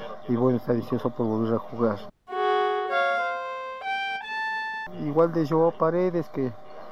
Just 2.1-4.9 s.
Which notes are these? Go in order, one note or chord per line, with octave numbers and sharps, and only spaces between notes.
F#4 G#4
C#5 F5
C5
G5
A5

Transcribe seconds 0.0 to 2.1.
y, y bueno, está deseoso por volver a jugar.